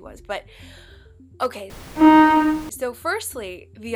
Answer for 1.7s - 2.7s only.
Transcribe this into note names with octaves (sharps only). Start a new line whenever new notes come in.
D#4